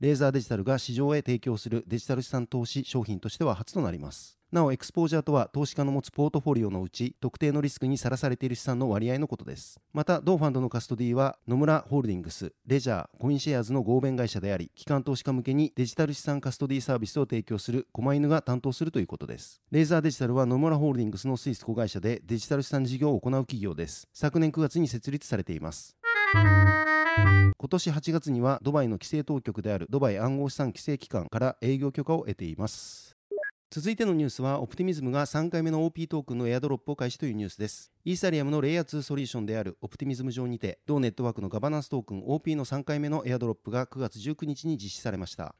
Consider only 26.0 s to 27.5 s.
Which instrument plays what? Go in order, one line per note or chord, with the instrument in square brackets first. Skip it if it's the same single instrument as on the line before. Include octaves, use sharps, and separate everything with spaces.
[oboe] A#4
G#4
G4
[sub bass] G#2 [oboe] E4
[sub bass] G2 [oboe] D#4
[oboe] D#4
D#4
E4
[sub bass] G#2
[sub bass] G2 [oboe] G4